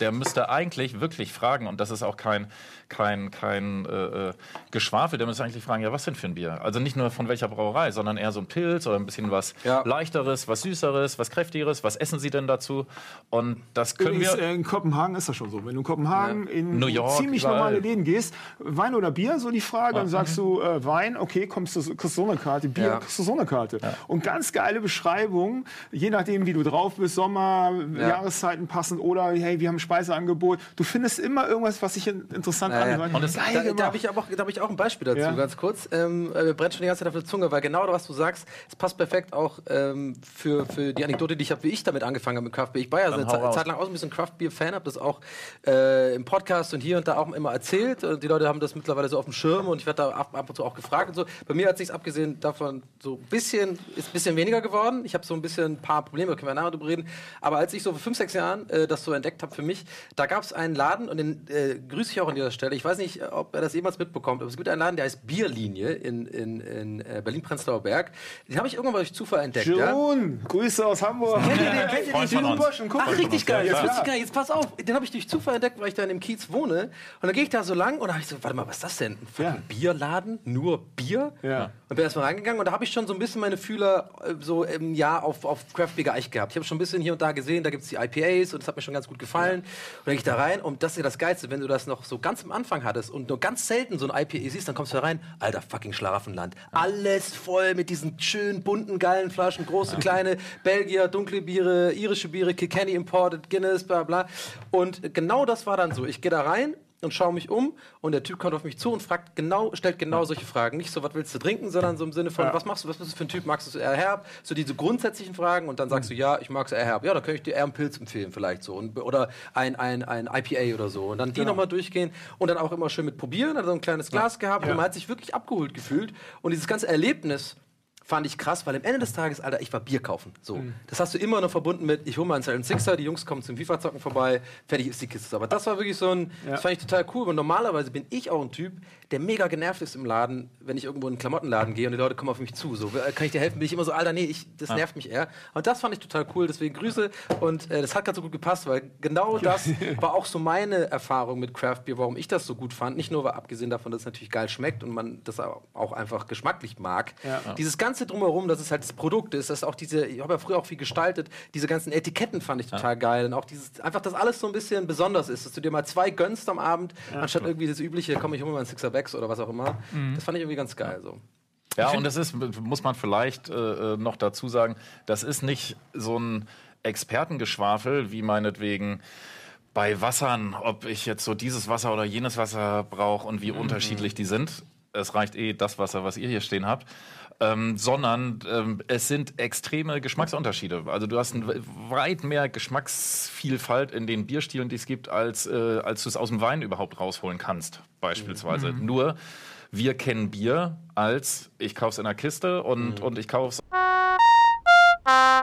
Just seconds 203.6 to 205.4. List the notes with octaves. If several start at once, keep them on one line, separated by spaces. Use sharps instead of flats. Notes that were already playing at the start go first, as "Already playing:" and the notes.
F#4
A#5
F5
C4